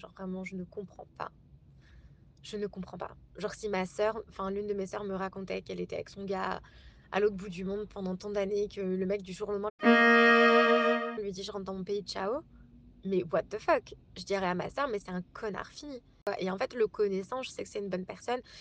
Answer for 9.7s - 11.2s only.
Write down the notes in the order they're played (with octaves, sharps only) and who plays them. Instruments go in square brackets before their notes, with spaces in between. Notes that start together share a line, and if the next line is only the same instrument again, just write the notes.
[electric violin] A#3 D#5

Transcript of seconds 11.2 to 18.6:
lui dit je rentre dans mon pays, ciao. Mais what the fuck? Je dirais à ma soeur, mais c'est un connard fini. Et en fait, le connaissant, je sais que c'est une bonne personne.